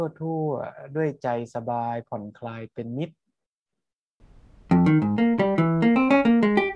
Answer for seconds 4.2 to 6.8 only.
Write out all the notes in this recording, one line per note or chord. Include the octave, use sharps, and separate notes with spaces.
F2
D#3
G#2
A#3
G3
E3
A#3
C4
C#4
A#3
G#3
G4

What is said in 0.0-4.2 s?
ทั่วๆ ด้วยใจสบายผ่อนคลายเป็นมิตร